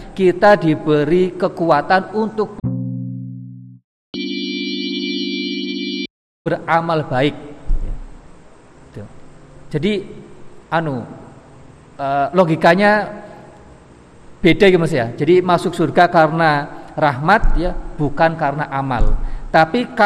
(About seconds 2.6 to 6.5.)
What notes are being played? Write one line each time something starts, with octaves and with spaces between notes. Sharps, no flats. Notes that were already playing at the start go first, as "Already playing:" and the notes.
B2 F#3 C4
G3 B3 C#4 D4 F4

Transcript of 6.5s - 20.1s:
beramal baik ya. Jadi anu eh, logikanya beda gitu mas ya jadi masuk surga karena rahmat ya bukan karena amal. Tapi